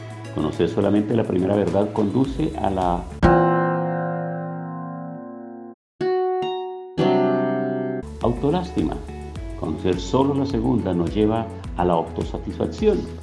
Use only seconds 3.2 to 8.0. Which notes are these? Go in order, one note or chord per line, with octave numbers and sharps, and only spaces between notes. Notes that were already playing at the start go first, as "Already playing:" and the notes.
A#2 E3 C4 F4 F#5
F#4
A#5
C3 F#3 G3 D4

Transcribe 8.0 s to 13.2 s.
autolástima. Conocer solo la segunda nos lleva a la autosatisfacción.